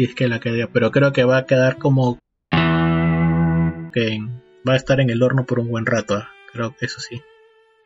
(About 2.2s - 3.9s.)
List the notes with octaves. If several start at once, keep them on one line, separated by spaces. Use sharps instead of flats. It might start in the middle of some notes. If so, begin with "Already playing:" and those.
E2 E3